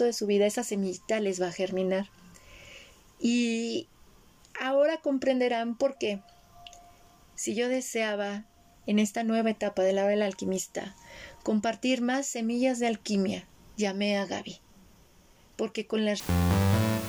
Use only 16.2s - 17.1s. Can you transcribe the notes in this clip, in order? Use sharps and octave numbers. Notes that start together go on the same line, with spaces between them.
F2
G2
A2